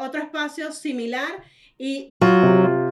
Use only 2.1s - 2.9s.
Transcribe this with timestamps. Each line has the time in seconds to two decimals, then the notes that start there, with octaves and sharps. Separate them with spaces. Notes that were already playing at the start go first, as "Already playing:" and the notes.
2.21 F#3 F4
2.43 C3
2.64 F4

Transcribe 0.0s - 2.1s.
otro espacio similar y